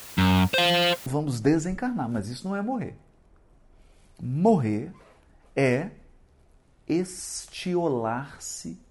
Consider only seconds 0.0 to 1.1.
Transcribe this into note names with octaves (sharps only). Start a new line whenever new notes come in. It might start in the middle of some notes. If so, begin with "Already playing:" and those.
F#2
C5 F5